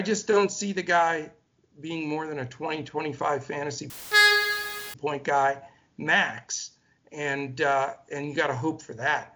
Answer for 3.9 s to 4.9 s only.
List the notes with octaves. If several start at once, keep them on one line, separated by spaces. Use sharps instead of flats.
G#4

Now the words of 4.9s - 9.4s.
point guy max, and uh, and you got to hope for that,